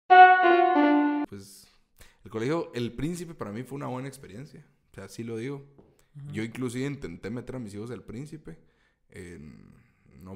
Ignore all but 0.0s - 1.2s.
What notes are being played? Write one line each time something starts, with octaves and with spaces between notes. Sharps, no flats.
F#4 F#5
F4
D4